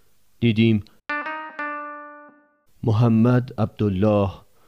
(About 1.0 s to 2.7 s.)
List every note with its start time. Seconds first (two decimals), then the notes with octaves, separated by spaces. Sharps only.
1.09 D4
1.26 D#4
1.59 D4